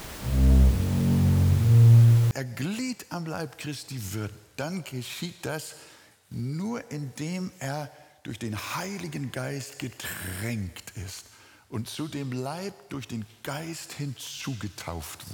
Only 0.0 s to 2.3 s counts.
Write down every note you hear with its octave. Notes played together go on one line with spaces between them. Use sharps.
C2
F#1
A#2